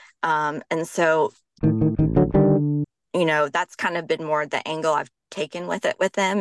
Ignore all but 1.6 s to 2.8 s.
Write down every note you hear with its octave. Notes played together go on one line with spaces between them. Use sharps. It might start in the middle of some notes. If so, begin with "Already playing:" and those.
A2 D#3
D#3
A1 D#3
D3 F#3
D3 D#3 G3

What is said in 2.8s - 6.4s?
you know that's kind of been more the angle i've taken with it with them